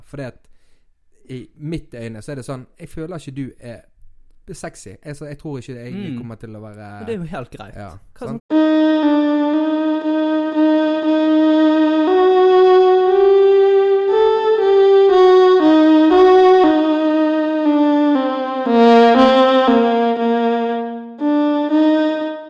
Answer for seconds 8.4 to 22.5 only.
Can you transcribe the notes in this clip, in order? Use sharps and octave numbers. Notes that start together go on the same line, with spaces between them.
D#4
D4
D#4
D#4
D#4
D#4
F#4
G4
A4
G4
F#4
D#4
F#4
D#4
D4
C4
A#3
C4
A#3
A#3
D4
D#4